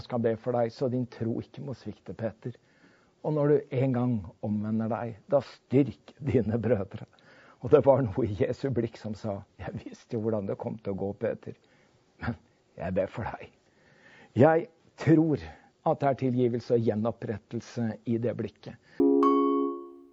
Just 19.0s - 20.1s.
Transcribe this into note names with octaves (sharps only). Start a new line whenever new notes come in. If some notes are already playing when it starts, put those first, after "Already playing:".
Already playing: C#4 F4 G#4
C#6